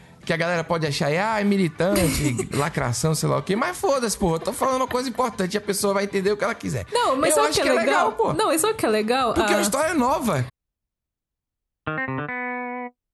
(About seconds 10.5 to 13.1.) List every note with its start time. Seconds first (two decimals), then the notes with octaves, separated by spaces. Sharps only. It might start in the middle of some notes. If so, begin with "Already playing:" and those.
11.87 D#3
11.98 C4
12.08 C3
12.18 D3
12.29 B3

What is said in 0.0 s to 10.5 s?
que a galera pode achar, ah, é militante, lacração, sei lá o quê, mas foda-se, pô, eu tô falando uma coisa importante, a pessoa vai entender o que ela quiser. Não, mas eu que é, que é legal? legal? pô? Não, isso é o que é legal? Porque a, a história é nova.